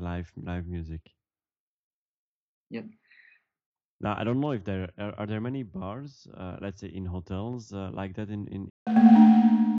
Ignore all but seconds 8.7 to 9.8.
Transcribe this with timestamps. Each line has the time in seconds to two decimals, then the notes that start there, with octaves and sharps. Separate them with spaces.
8.87 A3
8.96 A#3
9.06 A3
9.15 D4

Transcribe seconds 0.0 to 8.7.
live live music. Yep. Now I don't know if there are, are there many bars, uh, let's say in hotels uh, like that in, in,